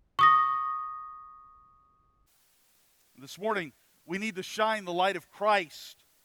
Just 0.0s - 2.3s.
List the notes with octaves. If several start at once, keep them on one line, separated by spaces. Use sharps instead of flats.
C#6 D#6 A#6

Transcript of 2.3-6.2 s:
This morning, we need to shine the light of Christ